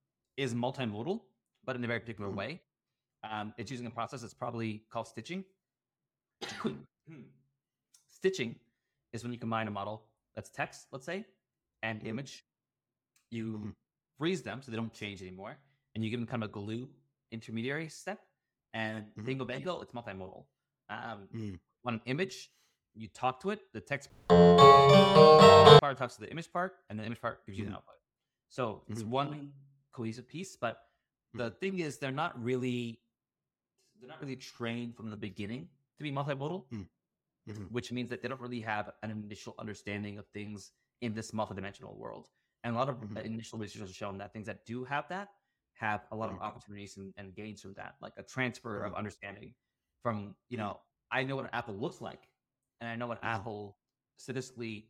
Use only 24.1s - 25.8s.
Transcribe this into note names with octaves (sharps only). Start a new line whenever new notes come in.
F2
C#3 C#4
G3 D5
D#3
G2 D#3 E5 A#5
D3 A#3 C4 D4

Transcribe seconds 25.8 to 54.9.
part talks to the image part, and the image part gives you mm-hmm. an output. So it's mm-hmm. one cohesive piece. But the mm. thing is, they're not really they're not really trained from the beginning to be multimodal, mm. mm-hmm. which means that they don't really have an initial understanding of things in this multidimensional world. And a lot of mm-hmm. initial research has shown that things that do have that have a lot of mm. opportunities and, and gains from that, like a transfer of mm. understanding from, you know, I know what Apple looks like and I know what Apple statistically